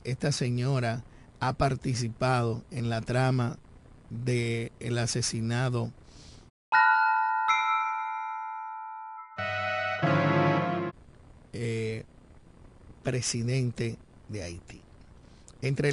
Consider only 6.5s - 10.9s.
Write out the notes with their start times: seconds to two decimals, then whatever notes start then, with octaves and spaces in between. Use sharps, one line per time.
6.72 A5 B5 F6 F#6 A#6
7.48 E6 C7 D7
9.38 G2 D#5 E5 F#5
10.02 G#2 D3 D#3 F3 C#4 E4 F4